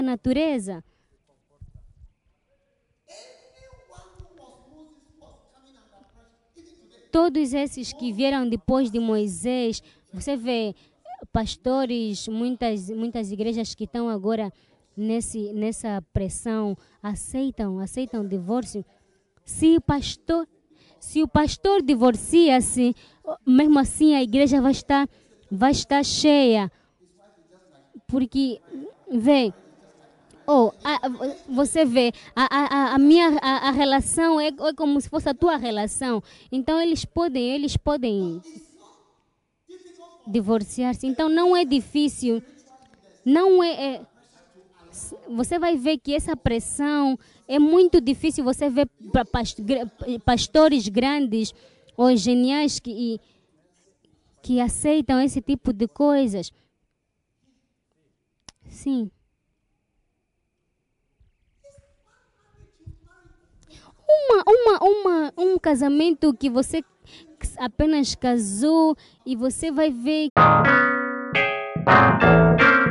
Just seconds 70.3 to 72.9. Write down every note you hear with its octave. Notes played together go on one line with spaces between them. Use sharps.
F2 A#2 D#3 G#3
B3 C#4
G#4 C#5 E5 G5
F#2 A#2 F#3 G#3 A3 C4
A1 E2 A#3 A5
A#3 C4 C#4 A#4 C5 A5